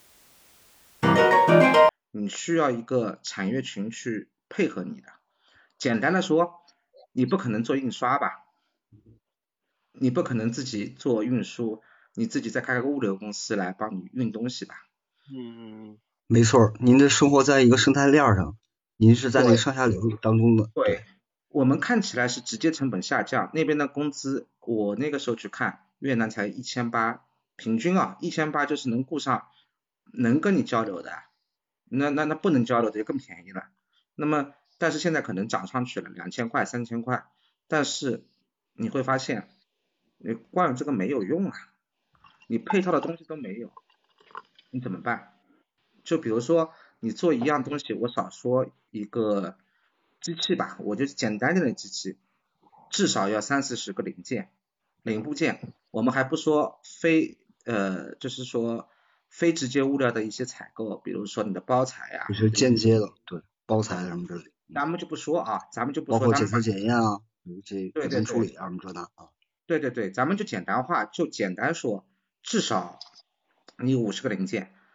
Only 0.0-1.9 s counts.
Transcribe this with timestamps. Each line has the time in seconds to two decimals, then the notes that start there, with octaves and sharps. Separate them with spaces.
1.03 G2 C3 E3 A#3
1.16 F#4 A#4 B4 D#5
1.31 C#5 A#5
1.47 E3 G#3 D#4 F4 D5
1.60 C4 C5 C#5 G5 G#5
1.74 A#4 D#5 C6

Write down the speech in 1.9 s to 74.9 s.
你需要一个产业群去配合你的。简单的说，你不可能做印刷吧？你不可能自己做运输。你自己再开个物流公司来帮你运东西吧。嗯没错，您的生活在一个生态链上，您是在那个上下游当中的。对，我们看起来是直接成本下降，那边的工资，我那个时候去看，越南才一千八，平均啊，一千八就是能顾上，能跟你交流的，那那那不能交流的就更便宜了。那么，但是现在可能涨上去了，两千块、三千块，但是你会发现，你光有这个没有用啊。你配套的东西都没有，你怎么办？就比如说你做一样东西，我少说一个机器吧，我就简单点的机器，至少要三四十个零件、零部件。我们还不说非呃，就是说非直接物料的一些采购，比如说你的包材呀，就是间接的，对，包材什么之类。咱们就不说啊，咱们就不说。包括检测检验啊，这对对处理啊什么这那啊。对对对，咱们就简单化，就简单说。至少你五十个零件，